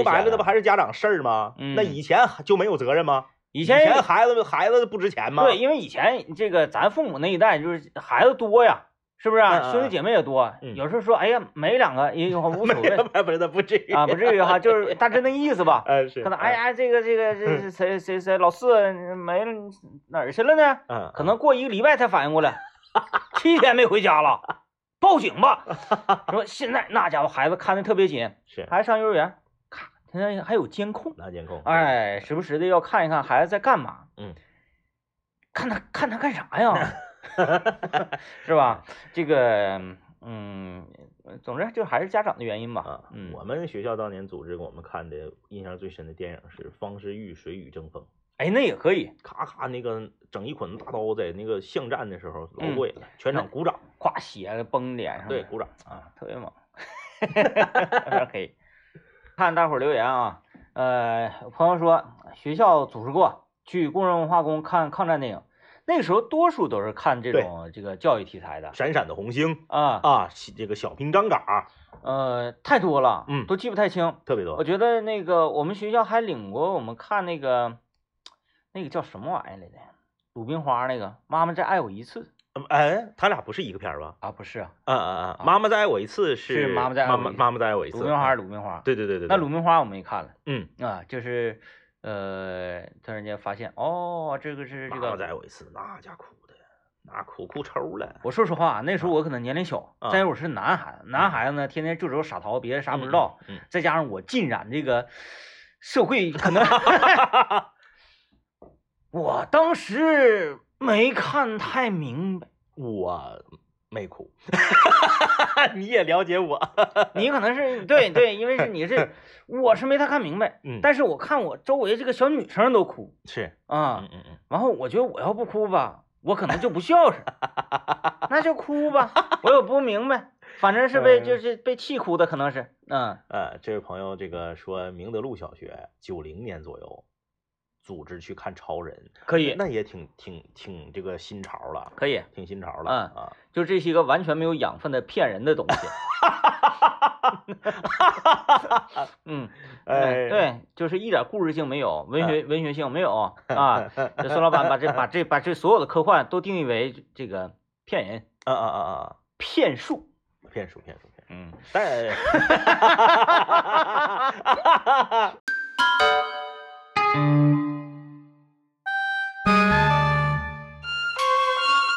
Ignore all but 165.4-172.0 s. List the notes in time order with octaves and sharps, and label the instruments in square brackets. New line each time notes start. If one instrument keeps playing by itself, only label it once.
[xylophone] G6
B5 C6 F6 G#6 G7
A4 D5 F#5 D#6 G6
[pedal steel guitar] G#4
D3
[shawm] G5
[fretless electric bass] G3 [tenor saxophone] G#3 [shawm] D#6
[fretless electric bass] D2 [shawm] A5
[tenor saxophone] D5
[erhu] F6
[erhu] C5 [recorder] C#6
[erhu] F6